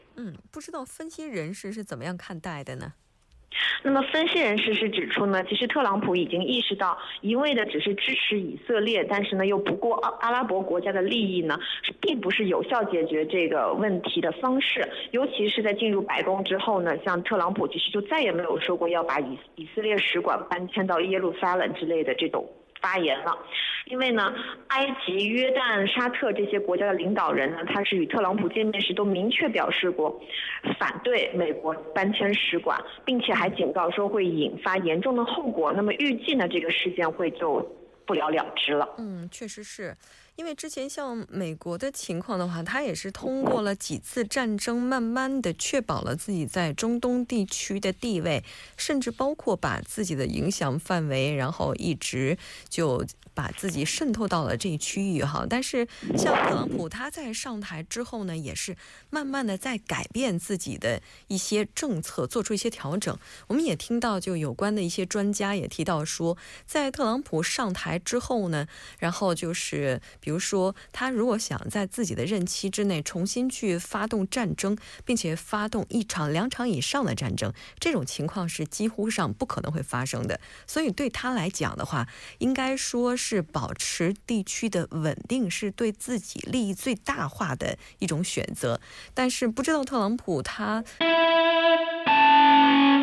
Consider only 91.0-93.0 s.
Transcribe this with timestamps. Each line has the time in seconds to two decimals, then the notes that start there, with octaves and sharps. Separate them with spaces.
91.01 E4
92.07 C#4 A5